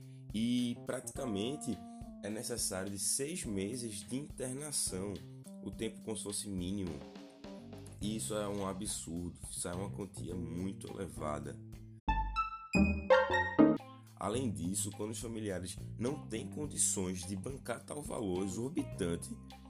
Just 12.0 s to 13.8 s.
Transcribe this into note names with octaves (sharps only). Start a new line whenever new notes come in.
G1 A5
E6
D#2 G3 G#3 D#7
C5 C#5 A5 A#5 F6 G6
F#2 A5 A#5 A#6
E3 A3 A#3 C#4 D#4